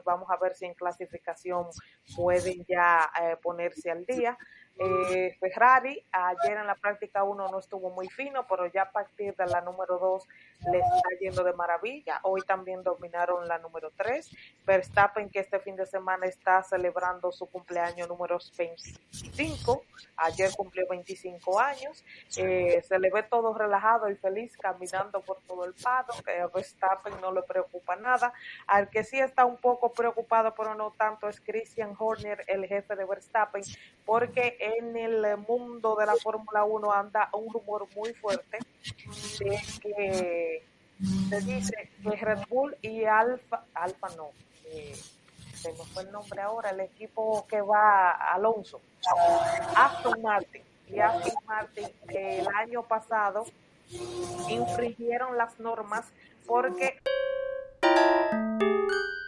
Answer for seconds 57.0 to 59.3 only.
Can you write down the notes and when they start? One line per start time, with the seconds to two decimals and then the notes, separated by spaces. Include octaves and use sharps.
57.06 C5 C#5
57.83 E4 F4 C#5 D#5 G5 A#5
57.96 D#5 E5 A5 G#6
58.32 A3
58.60 G4 G#4
58.89 F#6 G6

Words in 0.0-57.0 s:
vamos a ver si en clasificación pueden ya eh, ponerse al día. Eh, Ferrari ayer en la práctica 1 no estuvo muy fino, pero ya a partir de la número 2 le está yendo de maravilla. Hoy también dominaron la número 3. Verstappen que este fin de semana está celebrando su cumpleaños número 25. Ayer cumplió 25 años. Eh, se le ve todo relajado y feliz caminando por todo el pado. Eh, Verstappen no le le preocupa nada. Al que sí está un poco preocupado, pero no tanto, es Christian Horner, el jefe de Verstappen, porque en el mundo de la Fórmula 1 anda un rumor muy fuerte de que se dice que Red Bull y Alfa, Alfa no, eh, se me fue el nombre ahora, el equipo que va Alonso, Aston Martin y Aston Martin el año pasado infringieron las normas porque